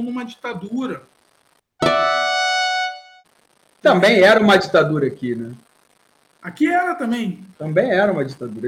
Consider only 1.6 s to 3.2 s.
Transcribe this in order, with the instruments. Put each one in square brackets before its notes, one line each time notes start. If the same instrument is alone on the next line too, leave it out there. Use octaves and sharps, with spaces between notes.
[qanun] D5 E5 [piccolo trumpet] F#5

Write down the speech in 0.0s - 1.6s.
numa ditadura.